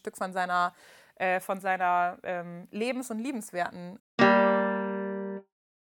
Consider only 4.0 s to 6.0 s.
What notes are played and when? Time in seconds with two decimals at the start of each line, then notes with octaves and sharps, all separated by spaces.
4.19 G3 A#3